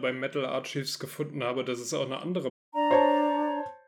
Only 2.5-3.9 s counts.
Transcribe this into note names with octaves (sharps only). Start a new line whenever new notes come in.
D4 D5 A#5
C5 C#5 A5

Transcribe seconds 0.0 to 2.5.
bei Metal Archives gefunden habe, dass es auch eine andere